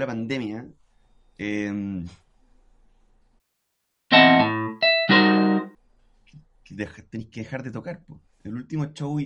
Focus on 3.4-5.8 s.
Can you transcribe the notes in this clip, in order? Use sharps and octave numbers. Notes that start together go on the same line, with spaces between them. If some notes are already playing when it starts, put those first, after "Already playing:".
E2 C4 D#5 E5 F#5 A5
A2
E5
G3 D#4 F#4 A#4 C5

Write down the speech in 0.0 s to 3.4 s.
la pandemia, em,